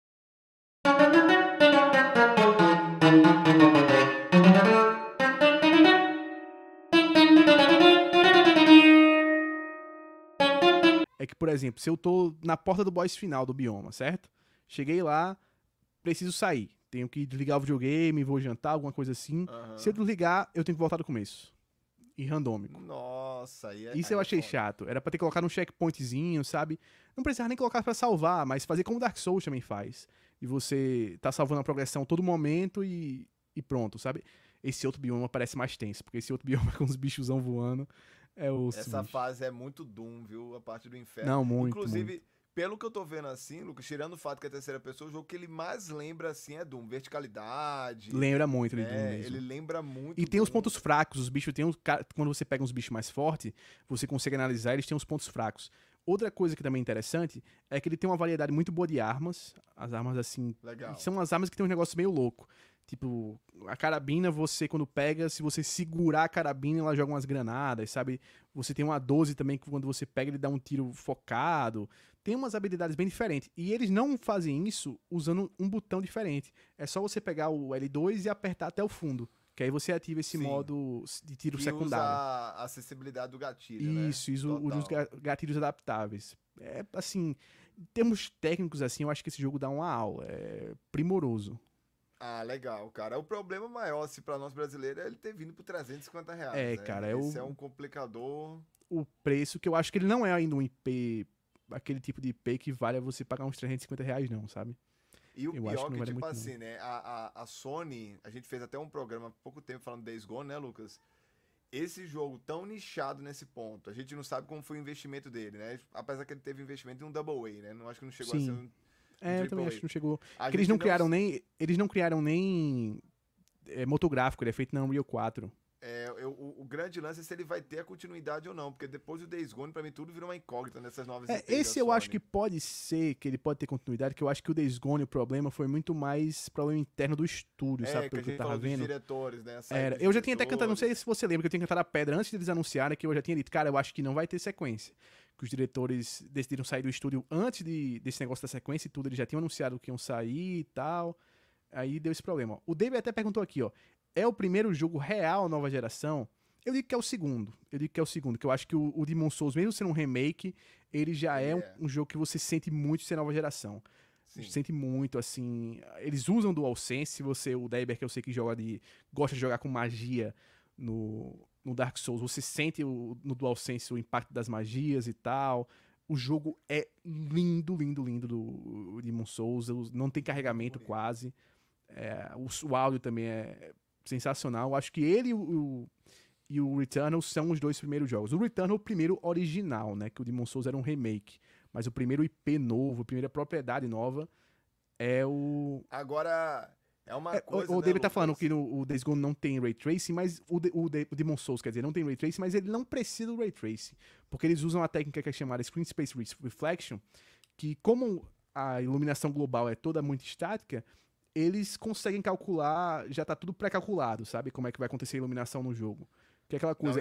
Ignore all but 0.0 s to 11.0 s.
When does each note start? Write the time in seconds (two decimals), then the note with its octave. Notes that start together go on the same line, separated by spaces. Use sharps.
0.85 C#4
0.99 D4
1.13 E4
1.29 F#4
1.60 D4
1.72 C#4
1.93 C4
2.15 A#3
2.37 G#3
2.59 E3
3.01 D#3
3.24 E3
3.45 D#3
3.60 D3
3.75 C#3
3.88 C3
4.32 F3
4.44 F#3
4.54 G3
4.65 A3
5.20 C4
5.41 D4
5.62 D#4
5.73 E4
5.84 F#4
6.93 E4
7.15 D#4
7.36 E4
7.47 D4
7.58 C#4
7.69 E4
7.80 F4
8.13 F4
8.24 F#4
8.33 F4
8.45 E4
8.56 D#4
8.66 D#4
10.40 C#4
10.62 F4
10.83 E4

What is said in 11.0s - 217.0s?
é que, por exemplo, se eu tô na porta do boss final do bioma, certo? Cheguei lá, preciso sair. Tenho que desligar o videogame, vou jantar, alguma coisa assim. Uhum. Se eu desligar, eu tenho que voltar do começo. E randômico. Nossa, aí é, Isso eu é achei foda. chato. Era pra ter colocado um checkpointzinho, sabe? Não precisava nem colocar para salvar, mas fazer como Dark Souls também faz. E você tá salvando a progressão todo momento e, e pronto, sabe? Esse outro bioma parece mais tenso, porque esse outro bioma com os bichosão voando é. Essa fase é muito Doom, viu? A parte do inferno. Não, muito. Inclusive, muito. pelo que eu tô vendo assim, Lucas, tirando o fato que é a terceira pessoa, o jogo que ele mais lembra assim é Doom. Verticalidade. Lembra muito de é, Doom mesmo. Ele lembra muito. E tem Doom. os pontos fracos, os bichos tem os, quando você pega uns bichos mais fortes, você consegue analisar, eles têm os pontos fracos. Outra coisa que também é interessante é que ele tem uma variedade muito boa de armas. As armas, assim. Legal. São umas armas que tem um negócio meio louco. Tipo, a carabina, você quando pega, se você segurar a carabina, ela joga umas granadas, sabe? Você tem uma 12 também, que quando você pega, ele dá um tiro focado. Tem umas habilidades bem diferentes. E eles não fazem isso usando um botão diferente. É só você pegar o L2 e apertar até o fundo. Que aí você ativa esse Sim. modo de tiro que secundário. Usa a acessibilidade do gatilho, né? Isso, isso usa os ga- gatilhos adaptáveis. É assim, em termos técnicos, assim, eu acho que esse jogo dá uma aula. É primoroso. Ah, legal, cara. O problema maior, assim, pra nós brasileiros é ele ter vindo por 350 reais. É, né? cara, é Esse o- é um complicador. O preço, que eu acho que ele não é ainda um IP, aquele tipo de IP que vale a você pagar uns 350 reais, não, sabe? E o Eu acho pior que não que, vale tipo muito, não. assim, né? A, a, a Sony, a gente fez até um programa há pouco tempo falando Days Gone, né, Lucas? Esse jogo tão nichado nesse ponto, a gente não sabe como foi o investimento dele, né? Apesar que ele teve investimento em um Double A, né? Não acho que não chegou Sim. a ser um. É, eu também acho que não chegou. A eles não criaram nem. Eles não criaram nem. É, motográfico, ele é feito na Unreal 4. É, eu- o, o grande lance é se ele vai ter a continuidade ou não, porque depois do Days Gone, pra mim, tudo virou uma incógnita nessas novas É, esse eu Sony. acho que pode ser, que ele pode ter continuidade, que eu acho que o Days Gone, o problema foi muito mais problema interno do estúdio, É, sabe? que Pelo a que eu tava vendo. diretores, né? Era, eu já tinha até cantado, não sei se você lembra, que eu tinha cantado a pedra antes deles anunciarem, que eu já tinha dito, cara, eu acho que não vai ter sequência. Que os diretores decidiram sair do estúdio antes de, desse negócio da sequência e tudo, eles já tinham anunciado que iam sair e tal. Aí deu esse problema. O David até perguntou aqui, ó. É o primeiro jogo real nova geração? Eu digo que é o segundo. Eu digo que é o segundo, que eu acho que o, o Demon Souls, mesmo sendo um remake, ele já é, É. um, um jogo que você sente muito ser nova geração. Sim. Sente muito, assim. Eles usam DualSense. Se você, o Deber, que eu sei que joga de. gosta de jogar com magia no, no Dark Souls, você sente o, no DualSense o impacto das magias e tal. O jogo é lindo, lindo, lindo do Demon Souls. Não tem carregamento bonito. quase. É, o, o áudio também é sensacional. Acho que ele e o, o- e o Returnal são os dois primeiros jogos. O Returnal é o primeiro original, né? Que o Demon Souls era um remake. Mas o primeiro IP novo, a primeira propriedade nova é o. Agora, é uma É, coisa. o o né, David tá falando que no, o Days Gone não tem Ray Tracing, mas o, de- o, de- o Demon Souls, quer dizer, não tem Ray Tracing, mas ele não precisa do Ray Tracing. Porque eles usam a técnica que é chamada Screen Space Re- Reflection, que como a iluminação global é toda muito estática, eles conseguem calcular, já tá tudo pré-calculado, sabe? Como é que vai acontecer a iluminação no jogo. Que é aquela Não, coisa.